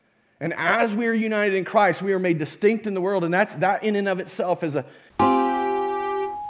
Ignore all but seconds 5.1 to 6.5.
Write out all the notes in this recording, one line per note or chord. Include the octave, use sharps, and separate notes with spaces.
C4 F4 G4 G#5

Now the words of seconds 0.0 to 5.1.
And as we are united in Christ, we are made distinct in the world. And that's, that in and of itself is a,